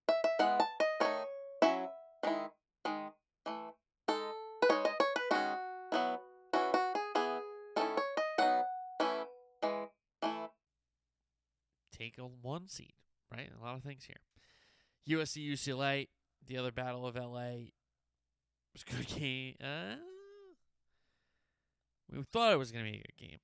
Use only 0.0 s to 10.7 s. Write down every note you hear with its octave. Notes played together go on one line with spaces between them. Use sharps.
E5
E5
G#3 B3 E4 F#5
A5
D#5
D#3 A3 D#4 C#5
F#3 C#4 E4 E5
D#3 G#3 E4
D#3 G#3
E3 A3
G#3 D#4 A4
B4
G#3 D#4 C#5
D#5
C#5
B4
D#3 G#3 C#4 F#4
F#3 B3 E4
E3 A3 C#4 E4 F#4
F#4
G#4
E3 B3 E4 G#4
D#3 A3 C#4 E4 A4
C#5
D#5
F#3 B3 D#4 F#5
E3 A3 C#4 E4
E3 G#3
E3 A3 E4